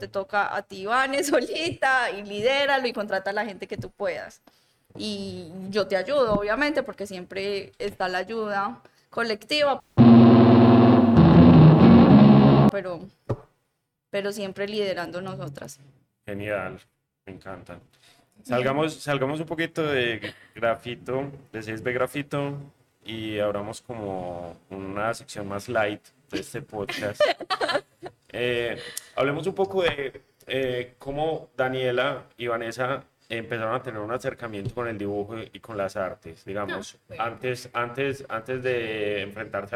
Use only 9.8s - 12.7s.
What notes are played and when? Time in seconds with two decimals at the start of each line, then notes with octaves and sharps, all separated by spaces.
9.98 G#2 B2 A#3
11.16 F1 C#2 E3
11.32 A1 F2 G#2 B2
11.51 F#1 B1 C3 D#3
11.79 F1 F#2 A#2
12.09 D2 C#3 G#3